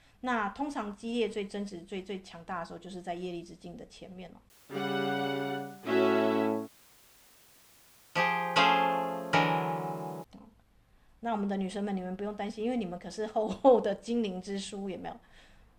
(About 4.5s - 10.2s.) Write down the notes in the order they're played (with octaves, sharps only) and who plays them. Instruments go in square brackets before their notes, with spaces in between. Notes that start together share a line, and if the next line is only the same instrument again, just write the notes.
[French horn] C#3 [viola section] G3 F#5
[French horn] A2 [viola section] C#4 F#4 E5
[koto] F3 G4 G#4
F3 A3 C#4 G#4 C5 F5
D3 E3 F#3 G#3 A#4